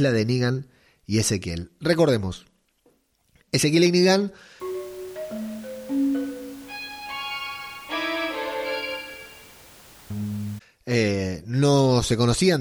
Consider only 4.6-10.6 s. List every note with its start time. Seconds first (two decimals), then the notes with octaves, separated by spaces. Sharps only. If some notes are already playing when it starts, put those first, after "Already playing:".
4.61 F#4
4.74 D5
5.16 D#5
5.31 A3
5.64 C5
5.89 C#4
6.15 B4
6.70 G#5
7.08 G#5 C#6 F6
7.89 D#4 E4 E5 D6 E6 G#6
8.32 D4 A4 C5 C#5
8.66 F6 G#6 D7
10.10 G#2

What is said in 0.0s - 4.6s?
la de Negan y Ezequiel. Recordemos, Ezequiel y Negan